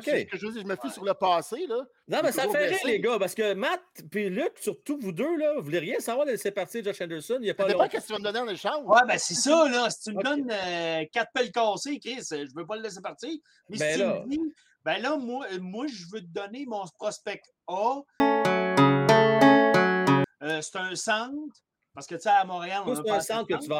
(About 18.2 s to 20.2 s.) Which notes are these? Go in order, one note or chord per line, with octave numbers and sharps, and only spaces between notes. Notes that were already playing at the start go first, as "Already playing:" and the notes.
Already playing: A3 C#4
F#3
C#3
A3
C#4
F#3
C#3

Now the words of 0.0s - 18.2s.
C'est ce que je veux dire, je me fie sur le passé, là. Non, Il est mais ça fait rire, les gars, parce que Matt puis Luc, surtout vous deux, là, vous voulez rien savoir de laisser partir Josh Anderson? Il n'y a pas longtemps. qu'est-ce que tu vas me donner en échange. Ouais, ben c'est ça, là. Si tu me donnes euh, quatre pelles cassées, Chris, je veux pas le laisser partir. Mais Ben si tu me dis, ben là, moi, euh, moi, je veux te donner mon prospect A.